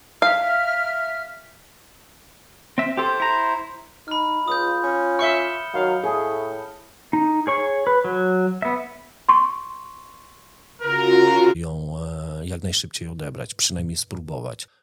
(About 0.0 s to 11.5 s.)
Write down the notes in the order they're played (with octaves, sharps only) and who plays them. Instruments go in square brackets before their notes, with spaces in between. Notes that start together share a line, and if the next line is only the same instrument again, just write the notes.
[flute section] E5 F6 [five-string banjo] F5
[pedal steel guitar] C4 E5
[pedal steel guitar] G4 A4 [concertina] C5
[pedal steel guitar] E4 A#5
[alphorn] D#4 [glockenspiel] B5 F6
[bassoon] C#2 [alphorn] F4 [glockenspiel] D#6 G6
[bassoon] C#4
[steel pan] E5 C#6 [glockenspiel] F6 C#7 G7
[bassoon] D#3 [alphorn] F#3 [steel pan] F5
[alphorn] A2 [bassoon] A3 [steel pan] G#4
[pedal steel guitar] D#4
G#4 C#5 C#6
B4
F#3
B3 E5
[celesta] C6 C#6
[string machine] C#3 F4 F#4 [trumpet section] A#4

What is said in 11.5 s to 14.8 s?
ją e, jak najszybciej odebrać, przynajmniej spróbować